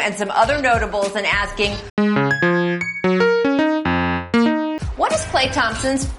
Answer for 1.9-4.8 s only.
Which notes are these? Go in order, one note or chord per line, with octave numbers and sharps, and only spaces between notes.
G#3
C#3
G#6
F3
C#7
F#3
A#4
C#4
D#4
F2
A#3
D#4